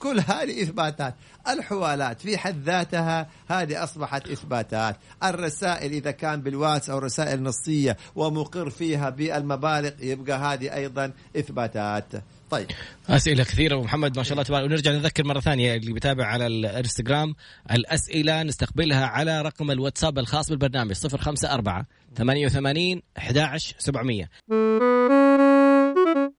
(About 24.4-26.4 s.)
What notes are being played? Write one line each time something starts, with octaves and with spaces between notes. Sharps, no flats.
A3
B3
C#4
C#4
F#4
E4
C#4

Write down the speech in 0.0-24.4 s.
كل هذه إثباتات. الحوالات في حد ذاتها هذه أصبحت إثباتات. الرسائل إذا كان بالواتس أو رسائل نصية ومقر فيها بالمبالغ يبقى هذه أيضا إثباتات. طيب. أسئلة كثيرة ومحمد ما شاء الله تبارك. ونرجع نذكر مرة ثانية اللي بيتابع على الإنستغرام. الأسئلة نستقبلها على رقم الواتساب الخاص بالبرنامج 054 88 11 700